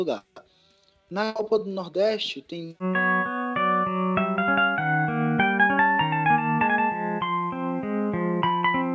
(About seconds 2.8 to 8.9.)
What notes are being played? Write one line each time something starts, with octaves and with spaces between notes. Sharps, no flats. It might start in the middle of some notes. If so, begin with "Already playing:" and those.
Already playing: F#3
B3 C#5
B3
F#3 D5
F#3
G3 E5
F5
C#4
F5
D#3 F#5
A#3
G3 G5
G#5
C#4
A5
D#3 A#5
A5
A#3 G#5
A5
G#3 A5
G#5
A5
F3
F3 C6
C4
G#3
F3
F3 B5
B5
C4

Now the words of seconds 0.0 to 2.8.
lugar. Na Copa do Nordeste tem